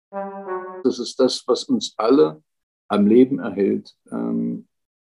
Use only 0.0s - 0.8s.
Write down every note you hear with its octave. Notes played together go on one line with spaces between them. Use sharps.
G3
F#3